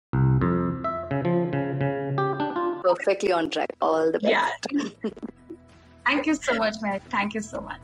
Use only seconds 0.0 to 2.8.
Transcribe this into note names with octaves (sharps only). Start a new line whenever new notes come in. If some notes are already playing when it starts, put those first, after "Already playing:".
C2
F2
E5
C#3
F3
C#3
C#3
G4
D4
F4